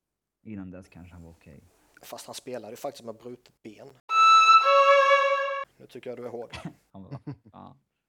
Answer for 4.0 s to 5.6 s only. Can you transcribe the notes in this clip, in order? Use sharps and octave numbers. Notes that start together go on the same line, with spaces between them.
E6
C#5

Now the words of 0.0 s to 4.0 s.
Innan dess kanske han var okej. Okay. Fast han spelade ju faktiskt med brutet ben.